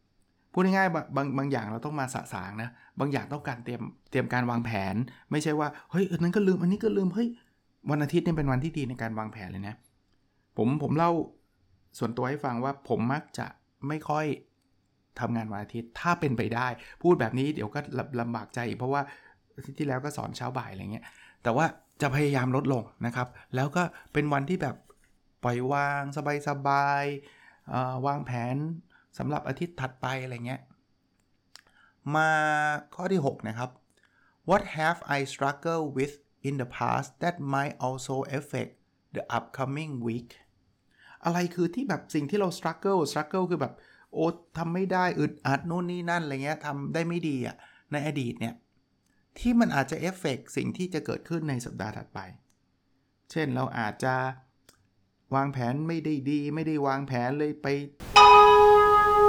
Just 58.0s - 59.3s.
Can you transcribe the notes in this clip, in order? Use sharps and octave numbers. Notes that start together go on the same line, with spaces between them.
G#4 G#5 B5 D#6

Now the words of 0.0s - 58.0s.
พูดง่ายๆบางบางอย่างเราต้องมาสะสางนะบางอย่างต้องการเตรียมเตรียมการวางแผนไม่ใช่ว่าเฮ้ยอันนั้นก็ลืมอันนี้ก็ลืมเฮ้ยวันอาทิตย์นี่เป็นวันที่ดีในการวางแผนเลยนะผมผมเล่าส่วนตัวให้ฟังว่าผมมักจะไม่ค่อยทำงานวันอาทิตย์ถ้าเป็นไปได้พูดแบบนี้เดี๋ยวก็ลำบากใจอีกเพราะว่าที่แล้วก็สอนเช้าบ่ายอะไรเงี้ยแต่ว่าจะพยายามลดลงนะครับ แล้วก็เป็นวันที่แบบล่อยวางสบายๆวางแผนสำหรับอาทิตย์ถัดไปอะไรเงี้ยมา ข้อที่ 6 นะครับ what have I struggled with in the past that might also affect the upcoming week อะไรคือที่แบบสิ่งที่เรา struggle struggle คือแบบ โอ้ทำไม่ได้อึดอัดนู่นนี่นั่นอะไรเงี้ยทำได้ไม่ดีอะในอดีตเนี่ยที่มันอาจจะเอฟเฟกสิ่งที่จะเกิดขึ้นในสัปดาห์ถัดไปเช่นเราอาจจะวางแผนไม่ได้ดี ไม่ได้วางแผนเลยไป